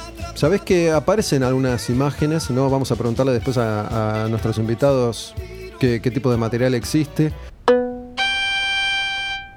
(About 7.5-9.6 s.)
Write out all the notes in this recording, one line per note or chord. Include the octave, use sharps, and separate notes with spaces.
B3
G5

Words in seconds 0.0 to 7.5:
Sabés que aparecen algunas imágenes, ¿no? Vamos a preguntarle después a, nuestros invitados qué, qué tipo de material existe.